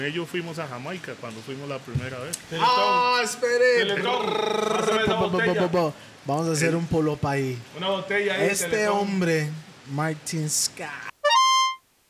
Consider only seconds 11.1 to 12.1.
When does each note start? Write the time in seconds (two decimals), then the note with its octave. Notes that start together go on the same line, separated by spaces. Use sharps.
11.24 D5
11.29 A#5
11.35 C6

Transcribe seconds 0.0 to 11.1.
ellos fuimos a Jamaica cuando fuimos la primera vez. ¡Ah, espere! Vamos a hacer un polo ahí. Una botella ahí. Este hombre, Martin Scott,